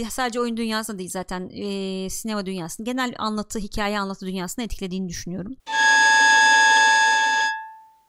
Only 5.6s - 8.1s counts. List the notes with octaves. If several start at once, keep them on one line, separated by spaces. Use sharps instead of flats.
A5 G#6